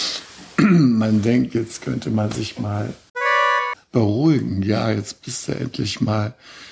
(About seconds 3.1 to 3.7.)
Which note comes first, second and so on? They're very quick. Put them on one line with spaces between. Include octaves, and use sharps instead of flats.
B4 C#5 D5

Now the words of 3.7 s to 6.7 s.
beruhigen. Ja, jetzt bist du endlich mal